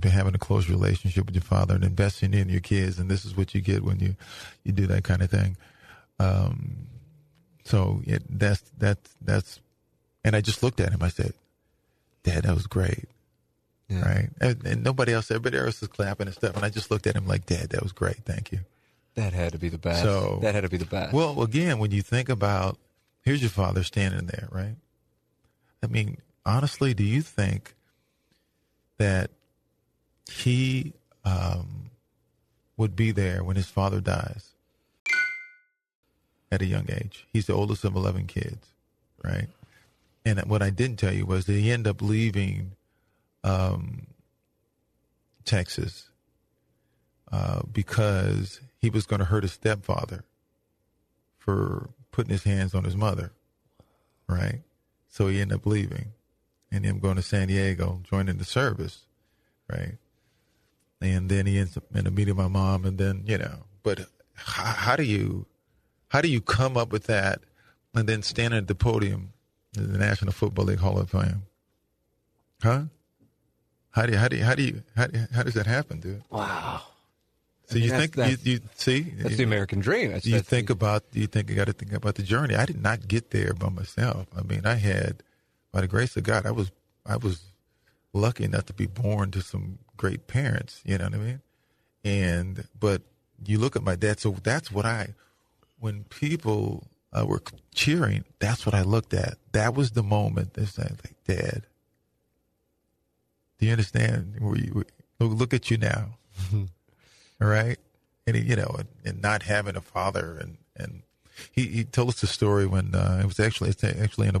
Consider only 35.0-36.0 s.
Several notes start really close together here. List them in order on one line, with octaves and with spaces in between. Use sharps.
D7 C7 F#6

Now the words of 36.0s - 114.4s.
at a young age? He's the oldest of 11 kids, right? And what I didn't tell you was that he ended up leaving um, Texas uh, because he was going to hurt his stepfather for putting his hands on his mother, right? So he ended up leaving and him going to San Diego, joining the service, right? and then he ends up in a meeting my mom, and then you know. But how, how do you how do you come up with that, and then stand at the podium, in the National Football League Hall of Fame? Huh? How do you how do you how do you how, do you, how does that happen, dude? Wow. So I mean, you that's- think you, that's- you see That's you, the American dream. That's, you think the- about you think you got to think about the journey. I did not get there by myself. I mean, I had by the grace of God, I was I was lucky enough to be born to some great parents. You know what I mean? And but you look at my dad. So that's what I when people uh, were cheering. That's what I looked at. That was the moment. They said, like, Dad, do you understand? Where you, look, at you now. All right. And he, you know, and, and not having a father and, and he, he told us the story when, uh, it was actually, it's actually in a